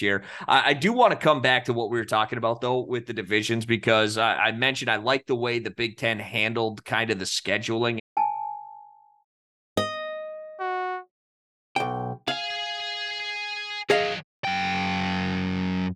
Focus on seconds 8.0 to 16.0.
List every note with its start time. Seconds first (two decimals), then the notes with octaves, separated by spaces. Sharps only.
8.17 G#5 A5
9.77 D#5
10.60 F#4
11.76 B1 G5
12.28 G#4 F5 G#5
13.90 D#3 F#3 G#4 D#5 F5
14.45 F#2 G5